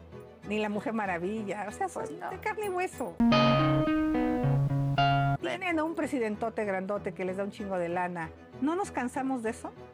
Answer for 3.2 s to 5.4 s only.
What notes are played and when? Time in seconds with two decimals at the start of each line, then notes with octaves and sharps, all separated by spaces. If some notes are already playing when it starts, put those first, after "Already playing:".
Already playing: A#3
3.31 C#3 D#5
3.59 D#4
3.87 D#4
4.14 B3
4.43 C#3
4.70 C#3
4.98 C#3 F5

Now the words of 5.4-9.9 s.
Tienen a un presidentote grandote que les da un chingo de lana. ¿No nos cansamos de eso?